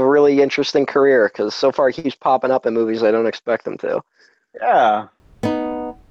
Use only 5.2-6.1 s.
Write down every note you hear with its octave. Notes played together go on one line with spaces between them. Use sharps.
B3 D#4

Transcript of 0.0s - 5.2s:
a really interesting career because so far he's popping up in movies I don't expect him to. Yeah,